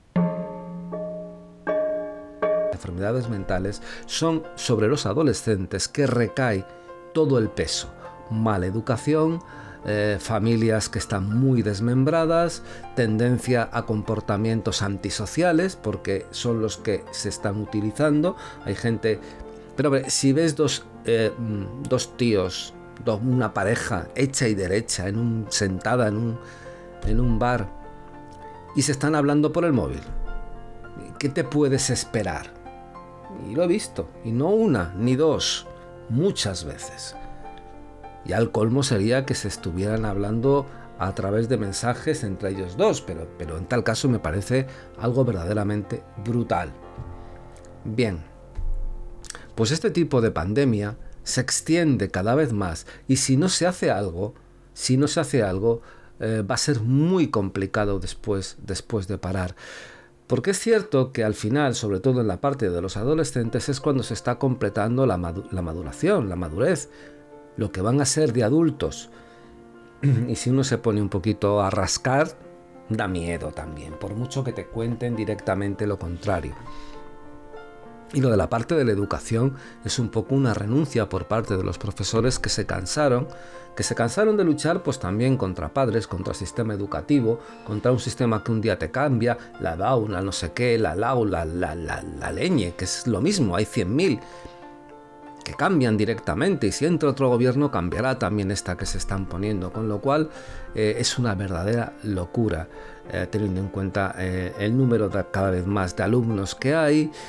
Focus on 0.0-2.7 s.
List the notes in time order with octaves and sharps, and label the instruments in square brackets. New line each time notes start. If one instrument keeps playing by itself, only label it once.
[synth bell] F3 [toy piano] D4 G#4 D#5
[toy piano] D4 G#4 D#5
D4 G#4 D#5
D4 G#4 D#5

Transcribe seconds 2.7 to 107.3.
enfermedades mentales, son sobre los adolescentes que recae todo el peso. Mala educación, eh, familias que están muy desmembradas, tendencia a comportamientos antisociales, porque son los que se están utilizando. Hay gente... Pero si ves dos, eh, dos tíos, una pareja hecha y derecha, en un, sentada en un, en un bar, y se están hablando por el móvil. ¿Qué te puedes esperar? Y lo he visto, y no una, ni dos, muchas veces. Y al colmo sería que se estuvieran hablando a través de mensajes entre ellos dos, pero, pero en tal caso me parece algo verdaderamente brutal. Bien, pues este tipo de pandemia se extiende cada vez más y si no se hace algo, si no se hace algo, eh, va a ser muy complicado después, después de parar. Porque es cierto que al final, sobre todo en la parte de los adolescentes, es cuando se está completando la, la maduración, la madurez, lo que van a ser de adultos. Y si uno se pone un poquito a rascar, da miedo también, por mucho que te cuenten directamente lo contrario. Y lo de la parte de la educación es un poco una renuncia por parte de los profesores que se cansaron, que se cansaron de luchar pues también contra padres, contra el sistema educativo, contra un sistema que un día te cambia, la DAO, la no sé qué, la LAU, la, la, la, la leñe, que es lo mismo, hay 100.000 que cambian directamente y si entra otro gobierno cambiará también esta que se están poniendo, con lo cual eh, es una verdadera locura eh, teniendo en cuenta eh, el número de, cada vez más de alumnos que hay,